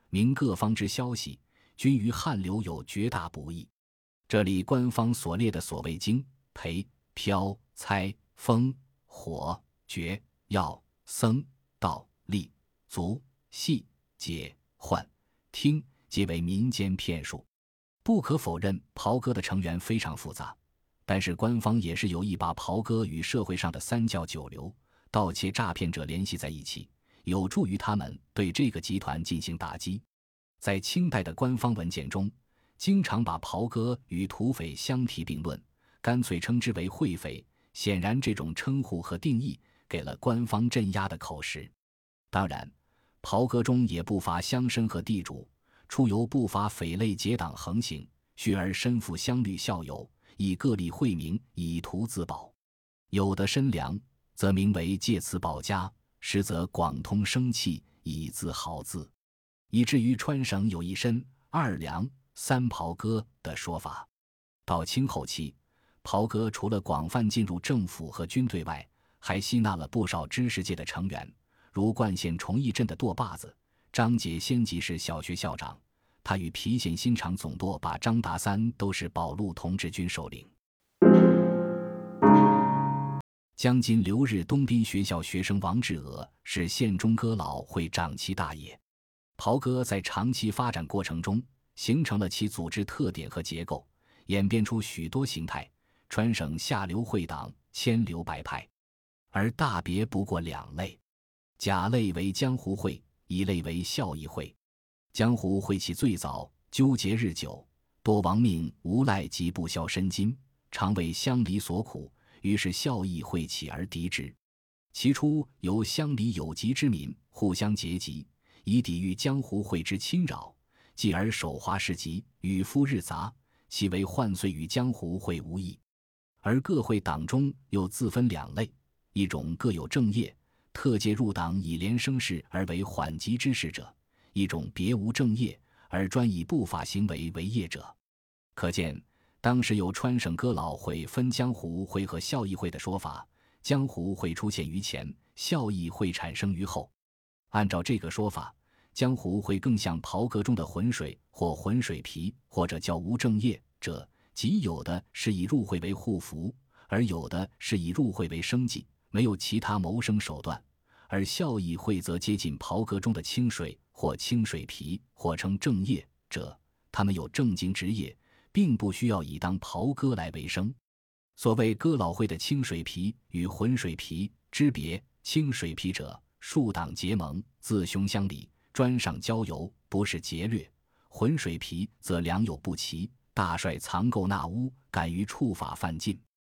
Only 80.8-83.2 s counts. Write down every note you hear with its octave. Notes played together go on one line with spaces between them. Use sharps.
F3 G#3 C4
C#3 G#3 D#4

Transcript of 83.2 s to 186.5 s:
将今留日东滨学校学生王志娥是县中哥老会长其大爷，袍哥在长期发展过程中形成了其组织特点和结构，演变出许多形态。川省下流会党千流百派，而大别不过两类：甲类为江湖会，乙类为孝义会。江湖会起最早，纠结日久，多亡命无赖及不肖身金，常为乡里所苦。于是孝义会起而敌之，起初由乡里有疾之民互相结集，以抵御江湖会之侵扰；继而守花市集，与夫日杂，其为换岁与江湖会无异。而各会党中又自分两类：一种各有正业，特介入党以连生事而为缓急之事者；一种别无正业，而专以不法行为为业者。可见。当时有川省哥老会分江湖会和孝义会的说法，江湖会出现于前，孝义会产生于后。按照这个说法，江湖会更像袍阁中的浑水或浑水皮，或者叫无正业者，即有的是以入会为护符，而有的是以入会为生计，没有其他谋生手段；而孝义会则接近袍哥中的清水或清水皮，或称正业者，他们有正经职业。并不需要以当袍哥来为生。所谓哥老会的清水皮与浑水皮之别，清水皮者数党结盟，自兄相里，专上交游，不是劫掠。浑水皮则良莠不齐，大帅藏垢纳污，敢于触法犯禁。